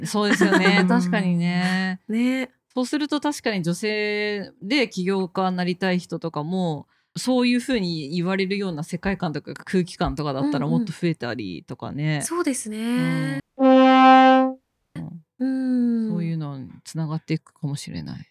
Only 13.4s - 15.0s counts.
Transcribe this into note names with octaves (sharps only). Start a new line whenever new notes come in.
C4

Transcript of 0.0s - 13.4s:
そうですよねうん 確かにねねそうすると確かに女性で起業家になりたい人とかもそういうふうに言われるような世界観とか空気感とかだったらうんうんもっと増えたりとかね、そうですうね。